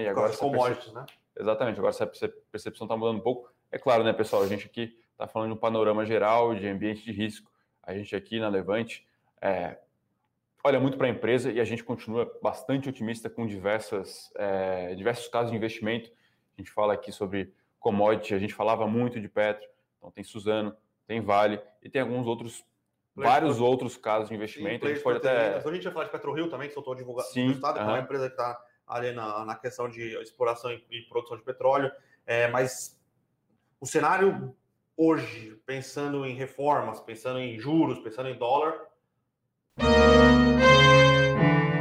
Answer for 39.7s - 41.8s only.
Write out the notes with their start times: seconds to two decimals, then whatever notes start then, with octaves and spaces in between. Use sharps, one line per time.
39.81 D2 A#3 B3 D#5
40.60 C#3 C5 G6
41.36 D3 E3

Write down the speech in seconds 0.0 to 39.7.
E agora essa perce- commodities, né? Exatamente, agora essa perce- percepção está mudando um pouco. É claro, né, pessoal? A gente aqui está falando de um panorama geral de ambiente de risco. A gente aqui na Levante é, olha muito para a empresa e a gente continua bastante otimista com diversas, é, diversos casos de investimento. A gente fala aqui sobre commodity, a gente falava muito de Petro, então tem Suzano, tem Vale e tem alguns outros, vários pro- outros casos de Sim, investimento. A gente pode até. Hoje a gente vai falar de PetroRio também, que soltou divulgado Sim, resultado, que é uma empresa que está ali na, na questão de exploração e, e produção de petróleo. É, mas o cenário hoje, pensando em reformas, pensando em juros, pensando em dólar,